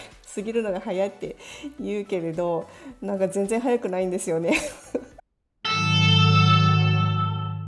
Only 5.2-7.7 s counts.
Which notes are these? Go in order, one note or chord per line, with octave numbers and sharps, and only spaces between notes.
G#2 D#3 F#3 A4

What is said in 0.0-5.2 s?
過ぎるのが早いって言うけれど、なんか全然早くないんですよね。